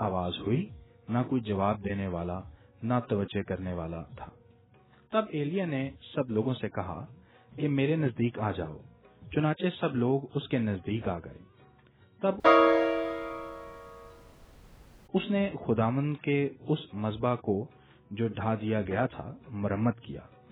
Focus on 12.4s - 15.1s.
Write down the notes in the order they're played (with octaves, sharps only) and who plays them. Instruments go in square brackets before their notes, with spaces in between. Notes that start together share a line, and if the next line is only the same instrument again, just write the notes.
[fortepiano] E4 A#4 C#5 D#5 F5 D#6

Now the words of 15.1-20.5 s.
اس نے خدامن کے اس مذبح کو جو ڈھا دیا گیا تھا، مرمت کیا۔